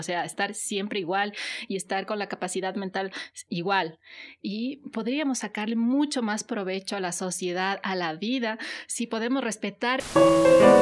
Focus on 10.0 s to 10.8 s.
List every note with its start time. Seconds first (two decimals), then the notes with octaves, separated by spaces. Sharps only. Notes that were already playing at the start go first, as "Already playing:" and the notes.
10.15 E3 C#5
10.45 C5
10.60 G#3 B3 D5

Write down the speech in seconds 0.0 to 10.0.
sea, estar siempre igual y estar con la capacidad mental igual. Y podríamos sacarle mucho más provecho a la sociedad, a la vida, si podemos respetar